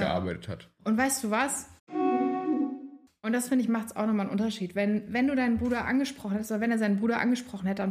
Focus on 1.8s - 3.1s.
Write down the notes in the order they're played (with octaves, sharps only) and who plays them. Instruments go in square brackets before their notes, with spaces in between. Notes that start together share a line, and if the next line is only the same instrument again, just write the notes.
[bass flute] D#4 [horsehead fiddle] F#4
[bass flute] C#4
B3
C#4
D#4
B3
C#4